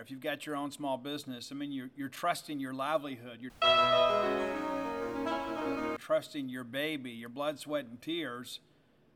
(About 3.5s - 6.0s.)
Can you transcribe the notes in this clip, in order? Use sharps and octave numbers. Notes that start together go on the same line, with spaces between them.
B2 E5
B2
B2 D#5
G#3
C#4 F#4
F#3
F#3 D#4
C#4
A#3
A#2
C#4
E4
C#4
A#2 E4
D#4
A#2
C#4
A#2 D#4